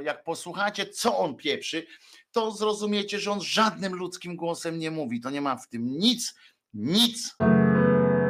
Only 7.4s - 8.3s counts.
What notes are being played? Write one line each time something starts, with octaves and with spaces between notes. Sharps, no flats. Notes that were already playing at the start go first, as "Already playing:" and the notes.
Already playing: F#2 C#3 E3 A3
B3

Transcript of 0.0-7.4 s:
jak posłuchacie, co on pieprzy, to zrozumiecie, że on żadnym ludzkim głosem nie mówi. To nie ma w tym nic, nic